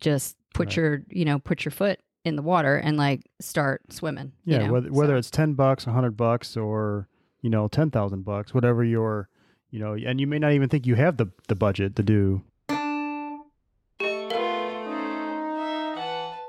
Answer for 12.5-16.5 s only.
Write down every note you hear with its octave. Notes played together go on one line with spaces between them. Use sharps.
D4
A3 G4 D#5 C#6
F2 B3 F4 A#4 B4 F5 G7
C#4 D#4 C5
E5
E3 B4 F#5 A5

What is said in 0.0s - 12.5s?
Just put Right. your you know put your foot in the water and like start swimming. you yeah. know? whether whether So- it's ten bucks, a hundred bucks, or you know ten thousand bucks, whatever your you know, and you may not even think you have the the budget to do